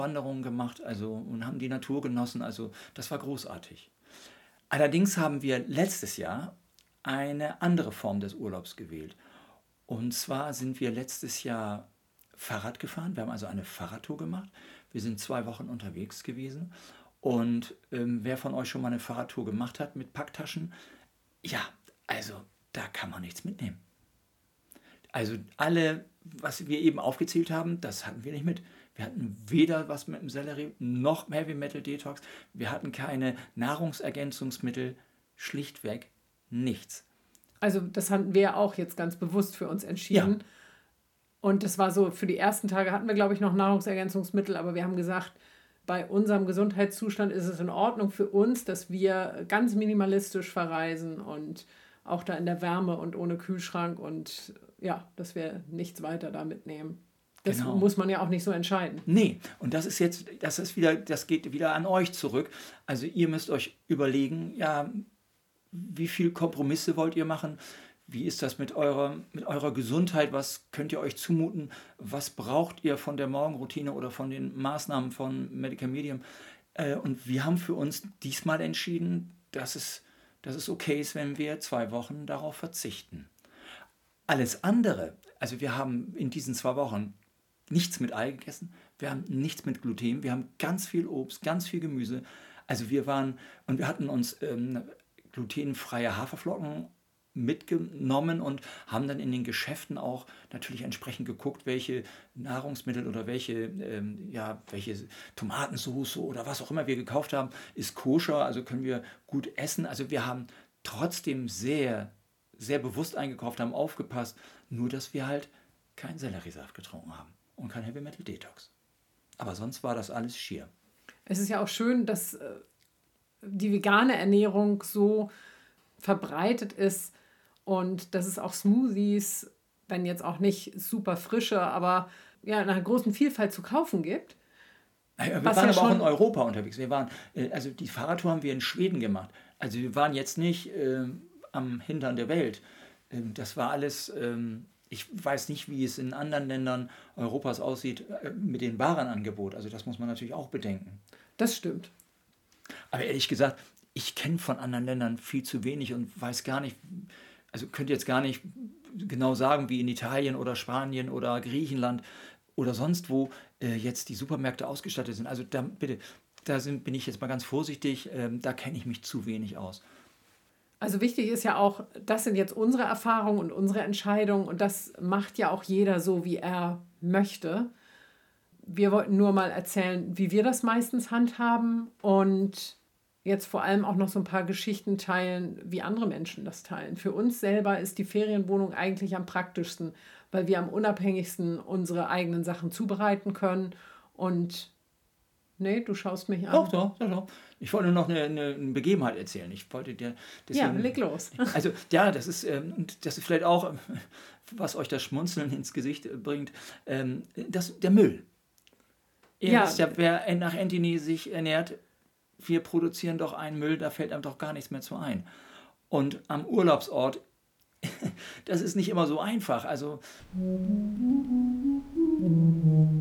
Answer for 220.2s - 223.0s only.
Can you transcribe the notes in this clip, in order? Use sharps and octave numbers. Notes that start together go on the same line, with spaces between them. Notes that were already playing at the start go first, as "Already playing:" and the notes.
F#3
G#3
B3
C#4
B3
C#4
E4
D#4
F#3
E3
D#3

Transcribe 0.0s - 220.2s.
Wanderungen gemacht also, und haben die Natur genossen, also das war großartig. Allerdings haben wir letztes Jahr eine andere Form des Urlaubs gewählt. Und zwar sind wir letztes Jahr Fahrrad gefahren, wir haben also eine Fahrradtour gemacht, wir sind zwei Wochen unterwegs gewesen und ähm, wer von euch schon mal eine Fahrradtour gemacht hat mit Packtaschen, ja, also da kann man nichts mitnehmen. Also alle, was wir eben aufgezählt haben, das hatten wir nicht mit. Wir hatten weder was mit dem Sellerie noch Heavy Metal Detox. Wir hatten keine Nahrungsergänzungsmittel, schlichtweg nichts. Also das hatten wir auch jetzt ganz bewusst für uns entschieden. Ja. Und das war so, für die ersten Tage hatten wir, glaube ich, noch Nahrungsergänzungsmittel, aber wir haben gesagt, bei unserem Gesundheitszustand ist es in Ordnung für uns, dass wir ganz minimalistisch verreisen und auch da in der Wärme und ohne Kühlschrank und ja, dass wir nichts weiter da mitnehmen. Das genau. muss man ja auch nicht so entscheiden. Nee, und das ist jetzt, das ist wieder, das geht wieder an euch zurück. Also ihr müsst euch überlegen, ja, wie viel Kompromisse wollt ihr machen? Wie ist das mit eurer, mit eurer Gesundheit? Was könnt ihr euch zumuten? Was braucht ihr von der Morgenroutine oder von den Maßnahmen von Medical Medium? Äh, und wir haben für uns diesmal entschieden, dass es, dass es okay ist, wenn wir zwei Wochen darauf verzichten. Alles andere, also wir haben in diesen zwei Wochen nichts mit Ei gegessen, wir haben nichts mit Gluten, wir haben ganz viel Obst, ganz viel Gemüse. Also wir waren und wir hatten uns ähm, glutenfreie Haferflocken mitgenommen und haben dann in den Geschäften auch natürlich entsprechend geguckt, welche Nahrungsmittel oder welche, ähm, ja, welche Tomatensauce oder was auch immer wir gekauft haben, ist koscher, also können wir gut essen. Also wir haben trotzdem sehr, sehr bewusst eingekauft, haben aufgepasst, nur dass wir halt keinen Selleriesaft getrunken haben und kein Heavy Metal Detox. Aber sonst war das alles schier. Es ist ja auch schön, dass äh, die vegane Ernährung so verbreitet ist, und dass es auch Smoothies, wenn jetzt auch nicht super frische, aber ja, in einer großen Vielfalt zu kaufen gibt. Ja, wir waren ja aber auch in Europa unterwegs. Wir waren, äh, also die Fahrradtour haben wir in Schweden gemacht. Also wir waren jetzt nicht äh, am Hintern der Welt. Ähm, das war alles, ähm, ich weiß nicht, wie es in anderen Ländern Europas aussieht äh, mit dem Warenangebot. Also das muss man natürlich auch bedenken. Das stimmt. Aber ehrlich gesagt, ich kenne von anderen Ländern viel zu wenig und weiß gar nicht, also könnt ihr jetzt gar nicht genau sagen, wie in Italien oder Spanien oder Griechenland oder sonst wo äh, jetzt die Supermärkte ausgestattet sind. Also da bitte, da sind, bin ich jetzt mal ganz vorsichtig, ähm, da kenne ich mich zu wenig aus. Also wichtig ist ja auch, das sind jetzt unsere Erfahrungen und unsere Entscheidungen und das macht ja auch jeder so, wie er möchte. Wir wollten nur mal erzählen, wie wir das meistens handhaben und jetzt vor allem auch noch so ein paar Geschichten teilen, wie andere Menschen das teilen. Für uns selber ist die Ferienwohnung eigentlich am praktischsten, weil wir am unabhängigsten unsere eigenen Sachen zubereiten können. Und nee, du schaust mich an. Doch, doch, doch. doch. Ich wollte noch eine, eine, Begebenheit erzählen. Ich wollte dir deswegen, Ja, leg los. Also ja, das ist ähm, und das ist vielleicht auch, was euch das Schmunzeln ins Gesicht bringt, ähm, das, der Müll. Ihr ja. wisst ja, wer nach Anthony sich ernährt, wir produzieren doch einen Müll, da fällt einem doch gar nichts mehr zu ein. Und am Urlaubsort, das ist nicht immer so einfach. Also